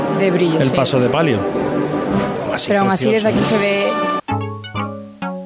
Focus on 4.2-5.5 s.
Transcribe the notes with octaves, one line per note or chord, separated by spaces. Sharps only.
G#2 G#3 C#4 A4
C#5
F#5
G#2 G#3 C#4 D5
F#3 C#4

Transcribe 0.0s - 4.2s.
De brillo, el sí. paso de palio. Así Pero aún así desde aquí se ve